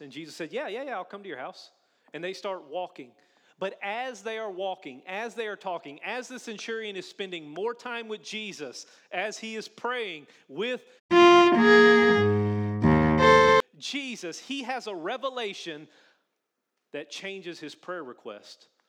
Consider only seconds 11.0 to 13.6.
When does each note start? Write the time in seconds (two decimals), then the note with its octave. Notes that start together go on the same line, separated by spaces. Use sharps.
11.13 F4
11.57 A#3 G#4
12.15 G#2
12.84 D#2
13.20 A4 C5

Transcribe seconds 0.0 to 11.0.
And Jesus said, Yeah, yeah, yeah, I'll come to your house. And they start walking. But as they are walking, as they are talking, as the centurion is spending more time with Jesus, as he is praying with